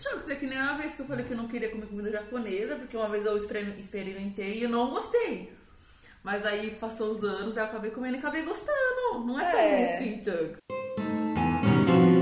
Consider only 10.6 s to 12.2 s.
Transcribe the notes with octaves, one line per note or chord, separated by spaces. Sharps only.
C5
A3 D#4
E2 G#5
B2 D#3 F#3 G3 A#3 C#4
F3 C4 F#4 B4 F5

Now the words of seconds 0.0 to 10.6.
Não, isso é que nem uma vez que eu falei que eu não queria comer comida japonesa, porque uma vez eu exper- experimentei e eu não gostei. Mas aí passou os anos, daí eu acabei comendo e acabei gostando. Não é tão É. ruim assim, Chuck.